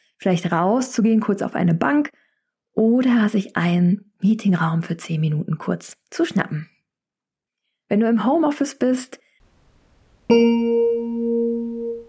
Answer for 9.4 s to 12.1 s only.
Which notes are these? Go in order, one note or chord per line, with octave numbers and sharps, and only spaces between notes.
A#3 A#4